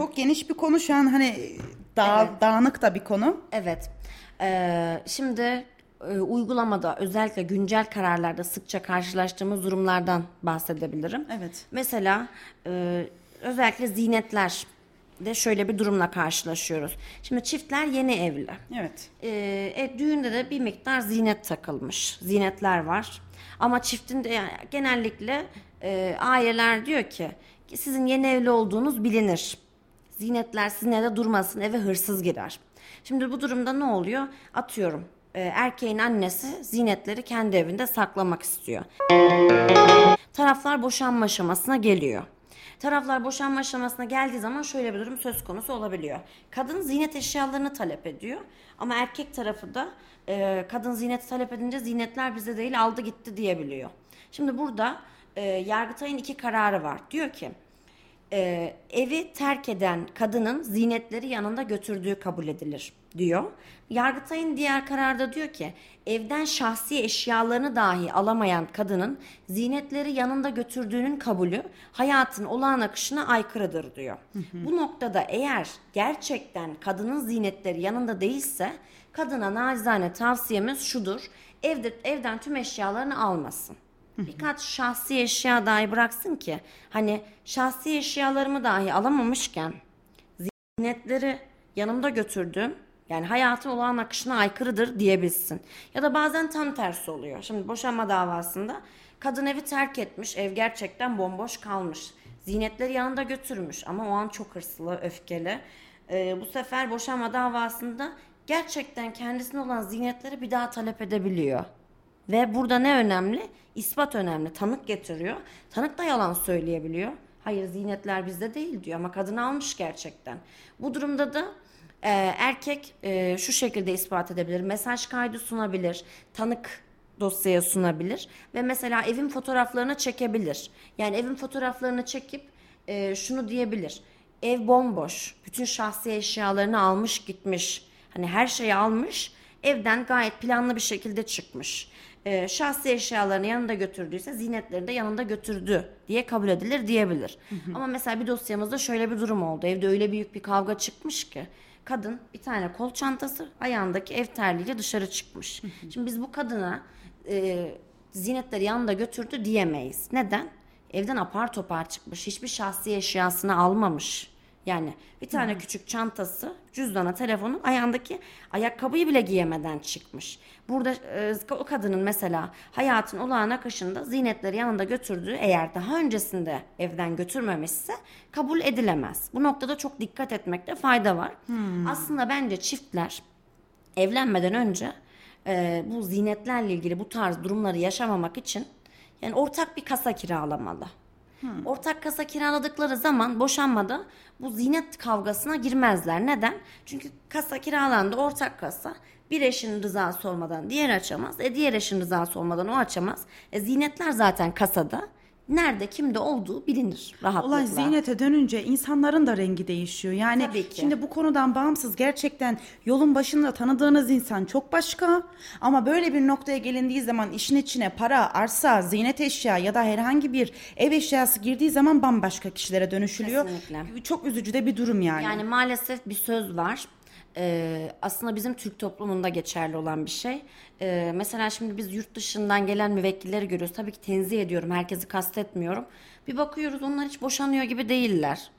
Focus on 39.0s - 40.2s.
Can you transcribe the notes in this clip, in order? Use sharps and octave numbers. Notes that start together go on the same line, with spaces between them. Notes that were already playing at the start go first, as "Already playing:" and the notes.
Already playing: C#5
F3
F3
A#2
F#3
G#4
F#3 G#4